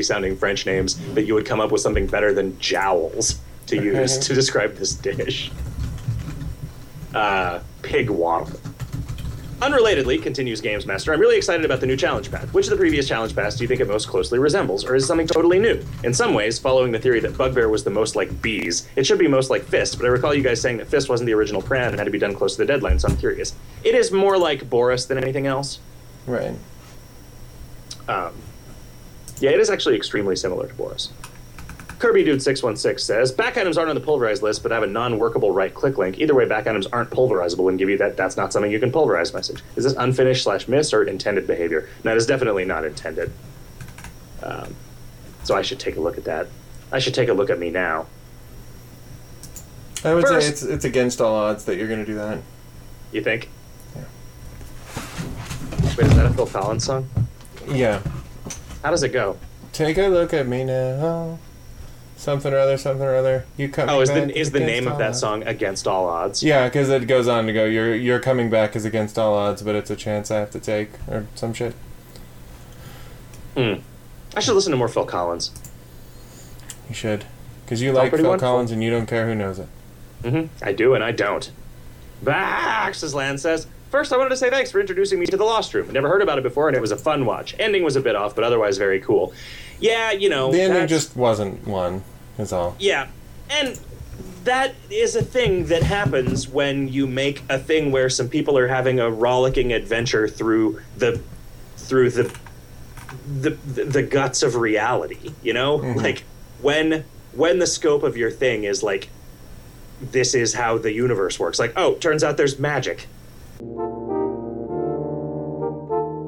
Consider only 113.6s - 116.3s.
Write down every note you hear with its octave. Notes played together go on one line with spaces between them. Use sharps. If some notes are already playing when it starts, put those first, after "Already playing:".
Already playing: C2 A#2
F4 A4
D#4 G4
D#2 D3 F4 A4
G4 A#4
D#2 D#3 F4 A4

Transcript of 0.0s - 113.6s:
sounding French names, that you would come up with something better than jowls to use to describe this dish. Uh, pig waddle. Unrelatedly, continues Games Master, I'm really excited about the new challenge path. Which of the previous challenge paths do you think it most closely resembles, or is it something totally new? In some ways, following the theory that Bugbear was the most like bees, it should be most like Fist, but I recall you guys saying that Fist wasn't the original plan and had to be done close to the deadline, so I'm curious. It is more like Boris than anything else. Right. Um, yeah, it is actually extremely similar to Boris. Kirby Dude 616 says back items aren't on the pulverized list, but I have a non-workable right-click link. Either way, back items aren't pulverizable and give you that that's not something you can pulverize message. Is this unfinished slash miss or intended behavior? No, is definitely not intended. Um, so I should take a look at that. I should take a look at me now. I would First- say it's it's against all odds that you're going to do that. You think? Yeah. Wait, is that a Phil Collins song? Yeah. How does it go? Take a look at me now. Something or other, something or other. You come. Oh, is the is the name of that odds. song "Against All Odds"? Yeah, because it goes on to go. You're you're coming back is against all odds, but it's a chance I have to take, or some shit. Hmm. I should listen to more Phil Collins. You should, because you like Phil wonderful. Collins and you don't care who knows it. hmm I do and I don't. Vax, as Lan says. First, I wanted to say thanks for introducing me to The Lost Room. Never heard about it before, and it was a fun watch. Ending was a bit off, but otherwise very cool. Yeah, you know. The ending just wasn't one. Is all. Yeah, and that is a thing that happens when you make a thing where some people are having a rollicking adventure through the through the the the, guts of reality. You know, Mhm. like when when the scope of your thing is like this is how the universe works. Like, oh, turns out there's magic